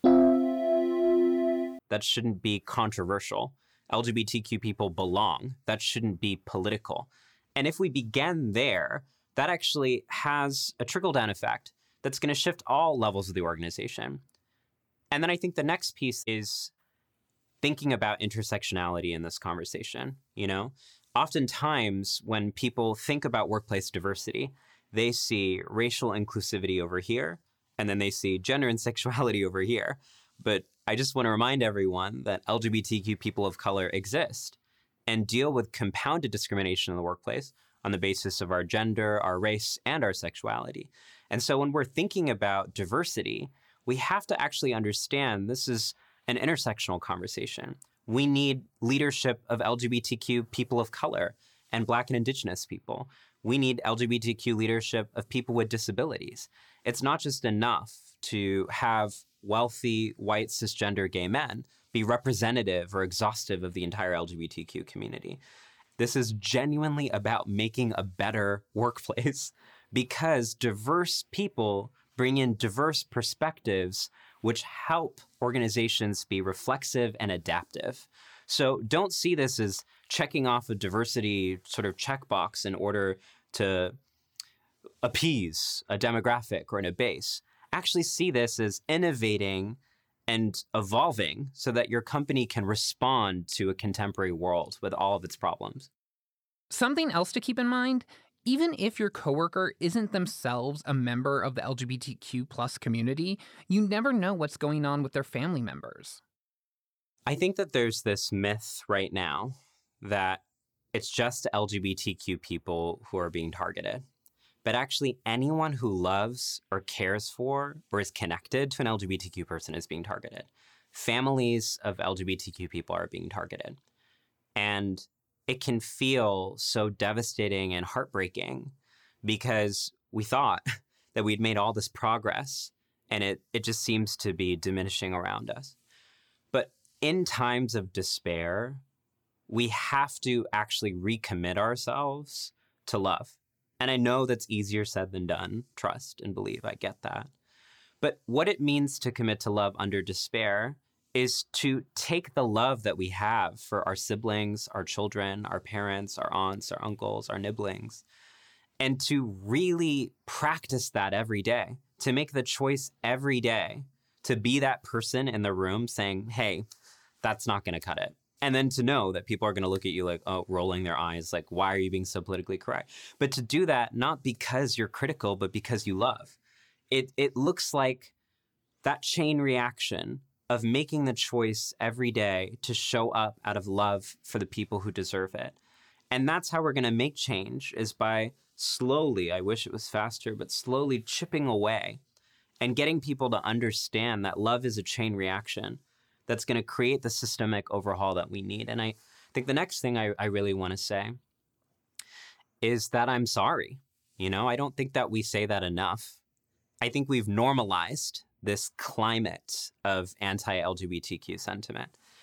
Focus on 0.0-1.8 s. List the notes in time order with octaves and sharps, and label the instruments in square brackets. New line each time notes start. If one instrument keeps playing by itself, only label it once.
[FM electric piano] C4 F4 E5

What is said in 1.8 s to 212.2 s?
That shouldn't be controversial. LGBTQ people belong. That shouldn't be political. And if we begin there, that actually has a trickle down effect that's going to shift all levels of the organization. And then I think the next piece is thinking about intersectionality in this conversation. You know, oftentimes when people think about workplace diversity, they see racial inclusivity over here, and then they see gender and sexuality over here. But I just want to remind everyone that LGBTQ people of color exist and deal with compounded discrimination in the workplace on the basis of our gender, our race, and our sexuality. And so when we're thinking about diversity, we have to actually understand this is an intersectional conversation. We need leadership of LGBTQ people of color and Black and Indigenous people. We need LGBTQ leadership of people with disabilities. It's not just enough to have wealthy, white, cisgender gay men be representative or exhaustive of the entire LGBTQ community. This is genuinely about making a better workplace because diverse people bring in diverse perspectives, which help organizations be reflexive and adaptive. So don't see this as checking off a diversity sort of checkbox in order to appease a demographic or in a base. Actually, see this as innovating and evolving so that your company can respond to a contemporary world with all of its problems. Something else to keep in mind even if your coworker isn't themselves a member of the LGBTQ plus community, you never know what's going on with their family members. I think that there's this myth right now that it's just LGBTQ people who are being targeted. But actually, anyone who loves or cares for or is connected to an LGBTQ person is being targeted. Families of LGBTQ people are being targeted. And it can feel so devastating and heartbreaking because we thought that we'd made all this progress and it, it just seems to be diminishing around us. In times of despair, we have to actually recommit ourselves to love. And I know that's easier said than done. Trust and believe. I get that. But what it means to commit to love under despair is to take the love that we have for our siblings, our children, our parents, our aunts, our uncles, our nibblings, and to really practice that every day, to make the choice every day to be that person in the room saying, hey, that's not going to cut it. And then to know that people are going to look at you like oh rolling their eyes like why are you being so politically correct? But to do that not because you're critical but because you love. It it looks like that chain reaction of making the choice every day to show up out of love for the people who deserve it. And that's how we're going to make change is by slowly i wish it was faster but slowly chipping away and getting people to understand that love is a chain reaction that's going to create the systemic overhaul that we need. And I think the next thing I, I really want to say is that I'm sorry. You know, I don't think that we say that enough. I think we've normalized this climate of anti LGBTQ sentiment.